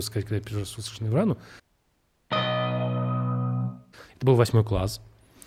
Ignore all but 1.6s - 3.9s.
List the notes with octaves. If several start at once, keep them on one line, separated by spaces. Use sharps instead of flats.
B1 D#5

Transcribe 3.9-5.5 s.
это был восьмой класс,